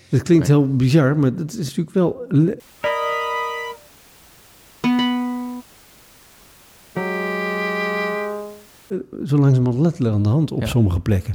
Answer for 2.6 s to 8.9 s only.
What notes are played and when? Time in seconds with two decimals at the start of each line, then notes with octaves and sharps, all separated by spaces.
2.84 A#4 D5 D#5 B5 D#6
4.84 B3
4.99 B5
6.97 F#3 G#3 G4